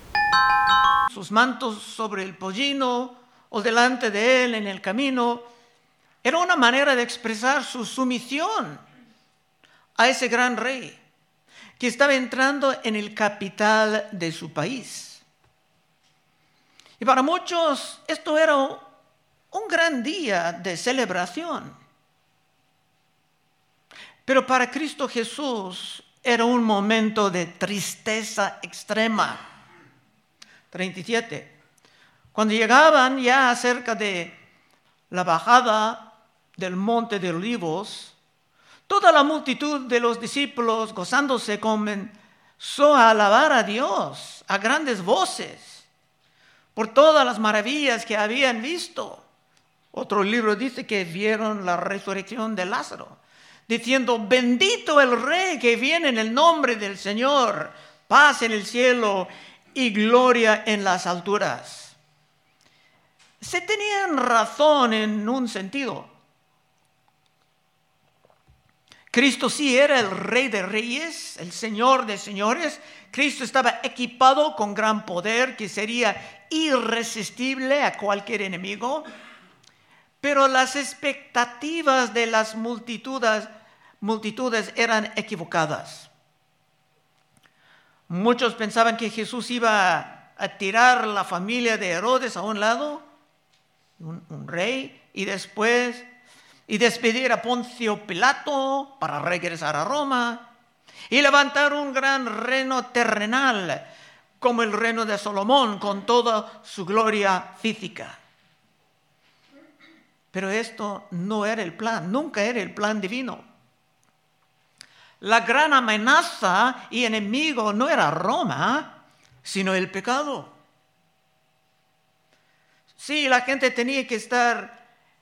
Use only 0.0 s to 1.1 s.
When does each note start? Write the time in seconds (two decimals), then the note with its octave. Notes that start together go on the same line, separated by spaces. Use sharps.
0.15 G#5 A6
0.33 C6 E6 G6
0.50 G#5
0.67 C6 E6 G6
0.84 C#6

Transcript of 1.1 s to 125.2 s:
sus mantos sobre el pollino o delante de él en el camino, era una manera de expresar su sumisión a ese gran rey que estaba entrando en el capital de su país. Y para muchos esto era un gran día de celebración. Pero para Cristo Jesús era un momento de tristeza extrema. 37. Cuando llegaban ya cerca de la bajada del monte de olivos, toda la multitud de los discípulos gozándose comenzó a alabar a Dios a grandes voces por todas las maravillas que habían visto. Otro libro dice que vieron la resurrección de Lázaro, diciendo, bendito el rey que viene en el nombre del Señor, paz en el cielo y gloria en las alturas. Se tenían razón en un sentido Cristo sí era el rey de reyes, el señor de señores. Cristo estaba equipado con gran poder que sería irresistible a cualquier enemigo. Pero las expectativas de las multitudes, multitudes eran equivocadas. Muchos pensaban que Jesús iba a tirar la familia de Herodes a un lado, un, un rey, y después y despedir a Poncio Pilato para regresar a Roma y levantar un gran reino terrenal como el reino de Salomón con toda su gloria física. Pero esto no era el plan, nunca era el plan divino. La gran amenaza y enemigo no era Roma, sino el pecado. Sí, la gente tenía que estar